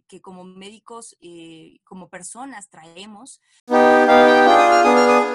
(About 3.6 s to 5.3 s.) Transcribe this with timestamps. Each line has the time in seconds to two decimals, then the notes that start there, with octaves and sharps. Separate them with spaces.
3.70 B3 D#4 G4
4.07 B3 D#4 G4 F5
4.26 G5
4.45 D4 F4 G#4 G5
4.58 D#6
4.71 F6
4.84 B3 D4 G#4 D#6
4.96 F6
5.08 D#6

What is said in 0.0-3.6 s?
que como médicos, eh, como personas traemos